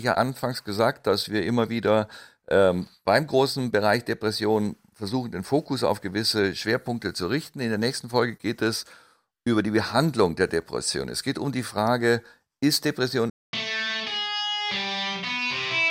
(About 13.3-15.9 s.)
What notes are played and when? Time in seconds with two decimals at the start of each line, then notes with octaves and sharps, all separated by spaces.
13.54 A3
14.07 G#4
14.72 G3
15.23 B3
15.51 C3
15.70 E4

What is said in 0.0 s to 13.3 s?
ich ja anfangs gesagt, dass wir immer wieder ähm, beim großen Bereich Depression versuchen, den Fokus auf gewisse Schwerpunkte zu richten. In der nächsten Folge geht es über die Behandlung der Depression. Es geht um die Frage, ist Depression